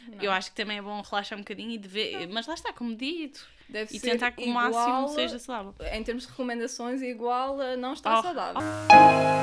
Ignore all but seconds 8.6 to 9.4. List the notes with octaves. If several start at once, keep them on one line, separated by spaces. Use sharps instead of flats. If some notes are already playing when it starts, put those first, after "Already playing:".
Already playing: G#2
D#3 G#3 C4 E4 G#5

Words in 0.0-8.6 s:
Não. Eu acho que também é bom relaxar um bocadinho e de ver, mas lá está, como dito. Deve e ser tentar que o máximo seja saudável. Em termos de recomendações, igual a não estar oh, saudável.